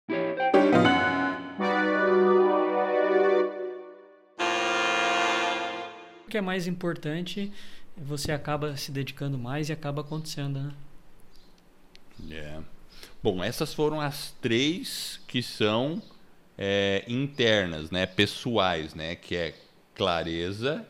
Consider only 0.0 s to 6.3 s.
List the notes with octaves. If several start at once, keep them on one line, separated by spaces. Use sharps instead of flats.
E4 G4 C#5
C5 G5
G3 D4 D#4 F4 G4 C#5
A2 C3 F3 B3 D#4 F4
F#2 F#5 F#6 F#7
G3 D#4 F#4 B4 D5
F2 A2 F3 A#3 F4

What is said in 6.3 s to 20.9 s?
que é mais importante você acaba se dedicando mais e acaba acontecendo, né? É. Bom, essas foram as três que são é, internas, né, pessoais, né, que é clareza,